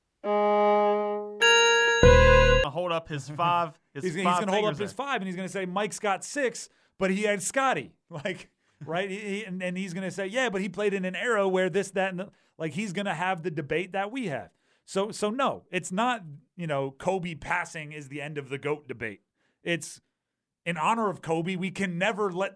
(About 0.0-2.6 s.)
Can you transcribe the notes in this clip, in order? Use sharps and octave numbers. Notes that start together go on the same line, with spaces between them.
G#3
A#4 G#6 F7
D#1 B4 C5